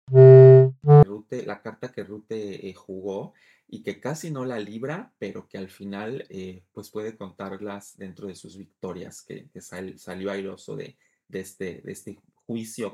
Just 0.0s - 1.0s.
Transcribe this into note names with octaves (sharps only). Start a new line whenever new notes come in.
C3
D3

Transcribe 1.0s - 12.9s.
Rute, la carta que Rute eh, jugó y que casi no la libra, pero que al final eh, pues puede contarlas dentro de sus victorias, que, salió airoso de, de, este, de este juicio